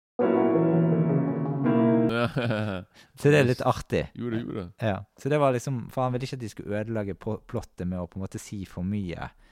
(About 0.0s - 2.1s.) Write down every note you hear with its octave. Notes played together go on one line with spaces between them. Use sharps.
A#2 F#3 A#3 B3 C#4 E4
B3
E3
E3
D#3
C#3
C#3
C#3
B2 D#3 A#3 E4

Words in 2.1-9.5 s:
Så det er litt artig. jo, det gjorde det. Ja, så det var liksom, for han ville ikke at de skulle ødelegge plottet med å på en måte si for mye.